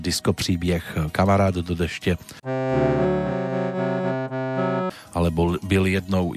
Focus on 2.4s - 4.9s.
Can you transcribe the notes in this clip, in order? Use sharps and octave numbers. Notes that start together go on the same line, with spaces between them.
C3
D2
F#3
C3
F#3
C3
C3
C3
F#3